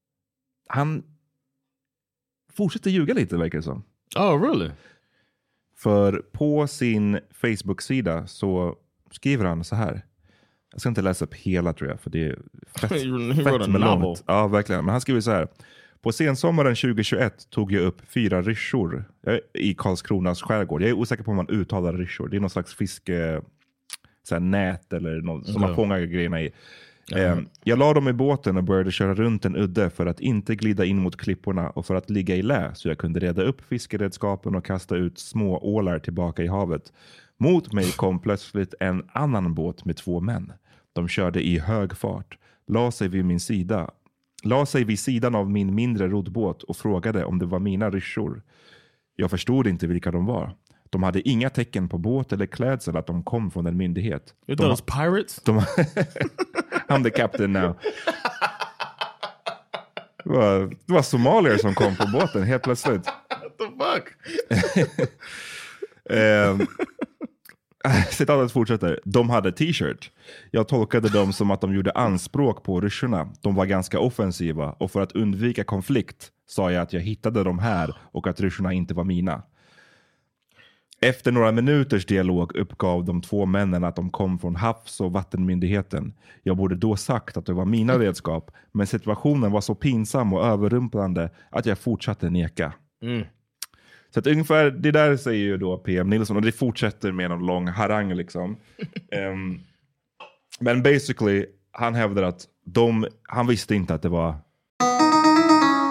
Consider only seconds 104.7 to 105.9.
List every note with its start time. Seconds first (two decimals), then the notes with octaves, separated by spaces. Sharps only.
104.80 B3
104.99 D#4
105.12 D#4
105.24 D#4
105.36 E4
105.49 D#4
105.62 C#4